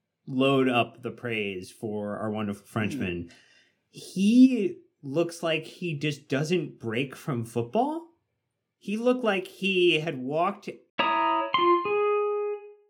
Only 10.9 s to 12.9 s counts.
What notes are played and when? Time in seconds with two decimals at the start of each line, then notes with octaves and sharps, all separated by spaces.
10.99 E4 C#5 A#5 D#6
11.54 F4 C6
11.85 G#4